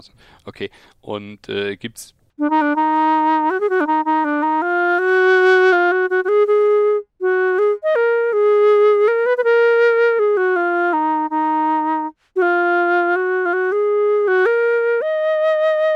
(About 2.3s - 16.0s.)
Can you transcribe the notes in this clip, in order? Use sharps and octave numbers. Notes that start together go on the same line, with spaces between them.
D4
D#4
D4
D#4
F#4
G#4
F#4
D4
D#4
D#4
D4
D#4
F4
F#4
F4
F#4
F#4
F#4
G#4
G#4
F#4
G#4
D#5
A#4
G#4
A#4
B4
B4
A#4
G#4
F#4
F4
D#4
D#4
F#4
F4
F#4
F4
F#4
G#4
F#4
A#4
D#5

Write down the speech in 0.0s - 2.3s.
müssen. Okay, und äh, gibt es